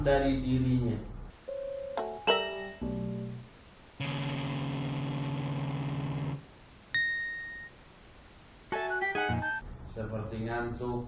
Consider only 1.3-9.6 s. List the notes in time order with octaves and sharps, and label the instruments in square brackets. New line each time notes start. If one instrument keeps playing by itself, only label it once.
[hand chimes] C5 C#5
[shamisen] A3 F#4 [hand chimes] G#5
[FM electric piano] G3 A#6 [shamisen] A4 A#4 E5 [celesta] E7 F#7
[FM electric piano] B1 [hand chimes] A3 G4 D5
[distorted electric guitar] D#2 C#3
[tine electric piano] A#6
[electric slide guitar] F#4 G#5 [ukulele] A4 E5 [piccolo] A5
[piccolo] F#6
[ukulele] G4 [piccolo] B6
[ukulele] D#4 G#5 [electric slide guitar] G#4 [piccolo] F#5
[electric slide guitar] F2 A#2
[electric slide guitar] A5 [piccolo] G6